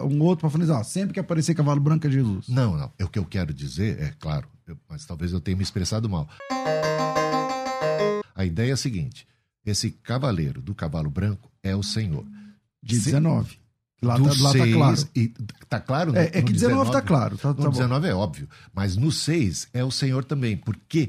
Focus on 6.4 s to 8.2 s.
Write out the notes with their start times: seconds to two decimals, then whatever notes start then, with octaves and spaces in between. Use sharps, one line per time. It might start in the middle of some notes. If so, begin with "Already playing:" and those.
Already playing: C#5
6.50 C4
6.66 D#3
6.83 D#3 C5
6.99 C4
7.16 D#3 C5
7.32 C4
7.49 C4
7.66 C4
7.81 D#3
7.99 G#3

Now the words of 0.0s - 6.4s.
um outro para falar, assim, ó, sempre que aparecer cavalo branco é Jesus. Não, não. É O que eu quero dizer, é claro, eu- mas talvez eu tenha me expressado mal.